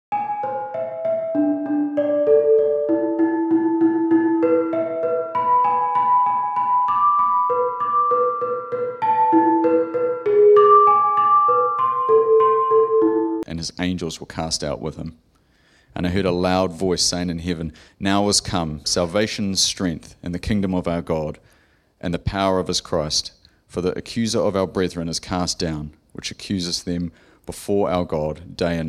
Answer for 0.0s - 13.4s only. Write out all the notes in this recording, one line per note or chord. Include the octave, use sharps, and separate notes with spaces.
G#5
C5
E5
E5
D4
D4
D5
A4
D5
E4
E4
E4
E4
E4
B4
E5
B4
B5
G#5
B5
G#5
B5
D6
B5
B4
D6
B4
B4
B4
A5
E4
B4
B4
G#4
D6
G#5
D6
B4
C6
A4
C6
A4
E4